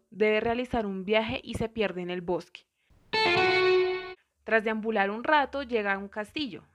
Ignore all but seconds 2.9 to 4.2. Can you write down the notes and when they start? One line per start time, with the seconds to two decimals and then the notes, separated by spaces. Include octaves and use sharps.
3.14 A4
3.25 F4
3.37 F#4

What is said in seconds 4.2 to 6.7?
Tras deambular un rato, llega a un castillo.